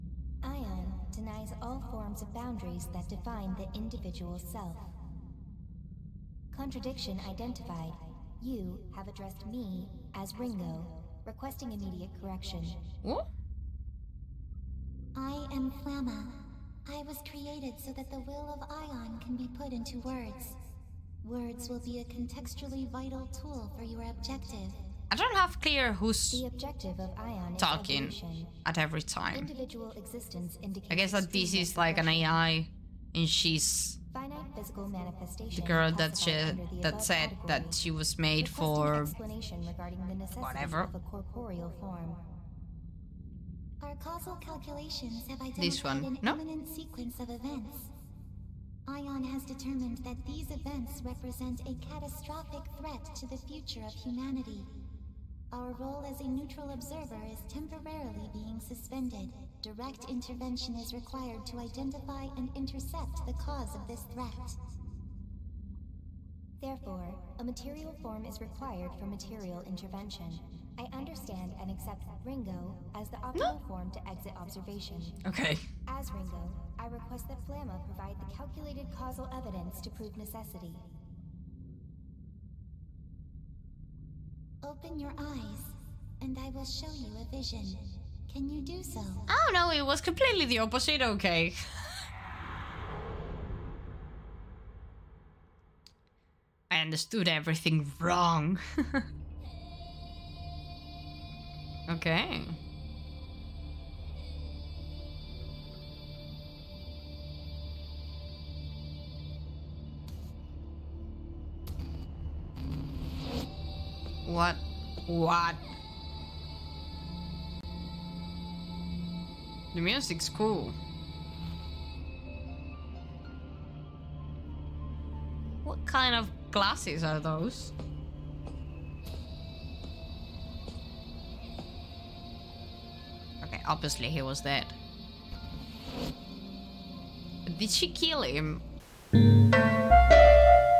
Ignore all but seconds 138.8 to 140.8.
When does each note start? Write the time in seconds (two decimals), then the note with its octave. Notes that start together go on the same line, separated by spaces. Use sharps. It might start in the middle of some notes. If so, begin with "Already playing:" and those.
139.13 G#2 C#3 A#3
139.53 A3 C5 B6
139.90 B1 F5
140.10 D5 E5